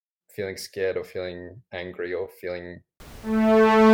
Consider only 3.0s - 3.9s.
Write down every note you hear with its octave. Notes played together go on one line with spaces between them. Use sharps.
A3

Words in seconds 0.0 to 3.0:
feeling scared or feeling angry or feeling